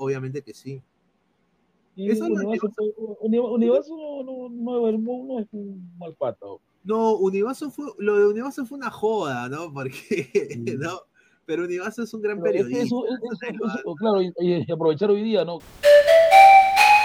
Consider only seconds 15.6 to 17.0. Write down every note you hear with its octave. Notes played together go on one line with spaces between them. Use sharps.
D5
E5
G5
G#5